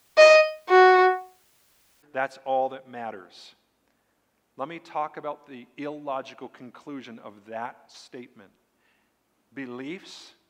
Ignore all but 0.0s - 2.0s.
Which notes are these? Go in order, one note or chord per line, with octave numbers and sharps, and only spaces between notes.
D#5
F#4